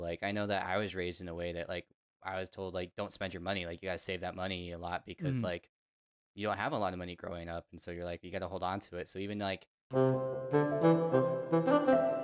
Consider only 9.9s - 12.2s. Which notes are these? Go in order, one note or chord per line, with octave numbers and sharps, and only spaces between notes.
C3 C5
C5
C5
D3 D5
E5
E3 D5
C3 C5
E3
C4
D4 D5
C4
E5